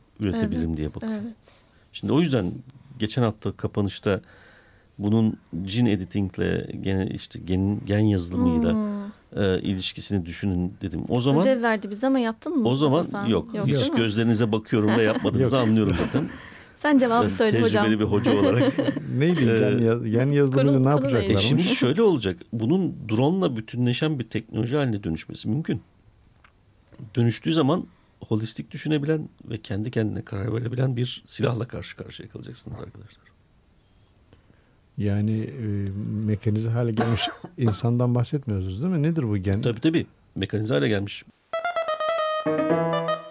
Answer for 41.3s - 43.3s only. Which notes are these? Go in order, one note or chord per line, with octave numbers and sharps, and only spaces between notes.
E5
F5
E5
D#5
D#5
E5
D#5
D#3 D#4
D#4
E3 E4
D5
D#5